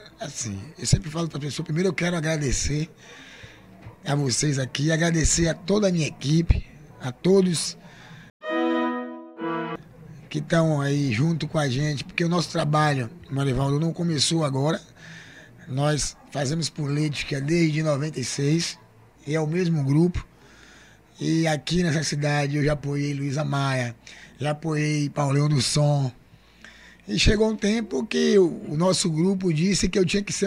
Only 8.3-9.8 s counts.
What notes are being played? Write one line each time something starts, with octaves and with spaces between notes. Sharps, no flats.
B3 E4 B4 D#5
E3 A#3 E4 B4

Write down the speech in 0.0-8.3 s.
assim, eu sempre falo para a pessoa, primeiro eu quero agradecer a vocês aqui, agradecer a toda a minha equipe, a todos